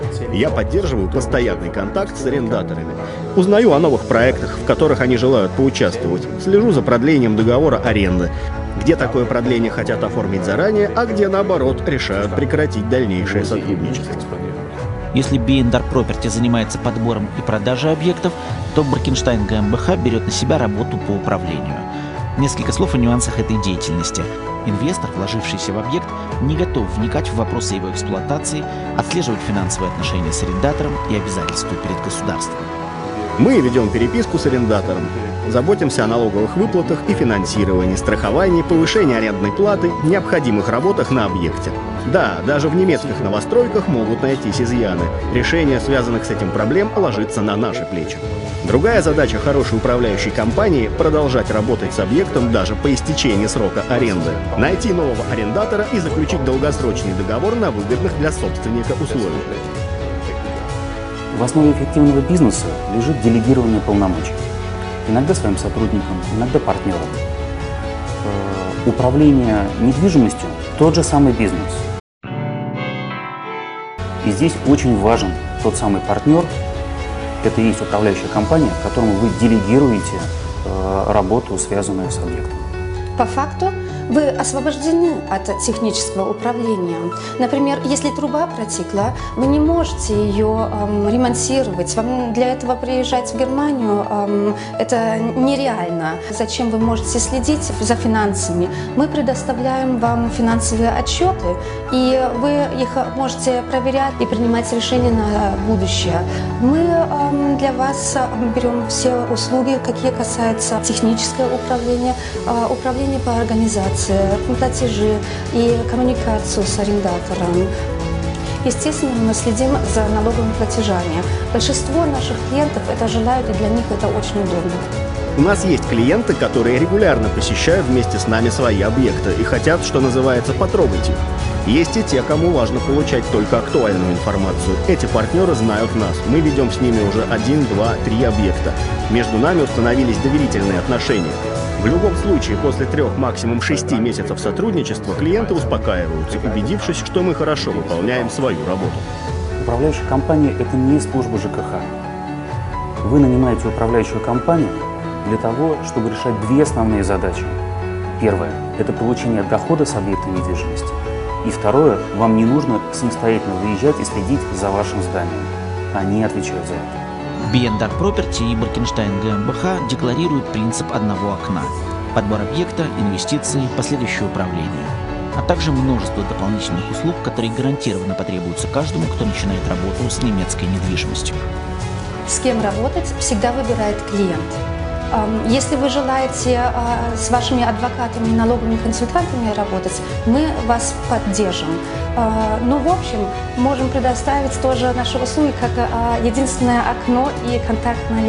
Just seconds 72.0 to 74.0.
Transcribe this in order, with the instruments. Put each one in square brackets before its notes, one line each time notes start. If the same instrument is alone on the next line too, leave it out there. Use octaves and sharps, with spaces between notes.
[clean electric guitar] C2 F#3 [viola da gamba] A#2 D3
[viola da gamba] G#4 C5 C#5
[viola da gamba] F#3 [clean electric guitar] C4 E4
[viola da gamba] F#3 A4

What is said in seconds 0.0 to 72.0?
Я поддерживаю постоянный контакт с арендаторами. Узнаю о новых проектах, в которых они желают поучаствовать. Слежу за продлением договора аренды. Где такое продление хотят оформить заранее, а где, наоборот, решают прекратить дальнейшее сотрудничество. Если B&R Property занимается подбором и продажей объектов, то Баркенштайн ГМБХ берет на себя работу по управлению. Несколько слов о нюансах этой деятельности. Инвестор, вложившийся в объект, не готов вникать в вопросы его эксплуатации, отслеживать финансовые отношения с арендатором и обязательства перед государством. Мы ведем переписку с арендатором, заботимся о налоговых выплатах и финансировании, страховании, повышении арендной платы, необходимых работах на объекте. Да, даже в немецких новостройках могут найтись изъяны. Решение связанных с этим проблем ложится на наши плечи. Другая задача хорошей управляющей компании– продолжать работать с объектом даже по истечении срока аренды. Найти нового арендатора и заключить долгосрочный договор на выгодных для собственника условиях. В основе эффективного бизнеса лежит делегирование полномочий. Иногда своим сотрудникам, иногда партнерам. Э, управление недвижимостью– тот же самый бизнес.